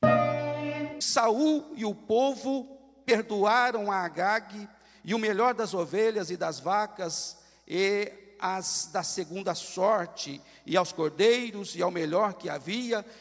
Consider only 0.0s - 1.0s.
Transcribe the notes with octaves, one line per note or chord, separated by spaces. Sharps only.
B2 D4 D#5 F5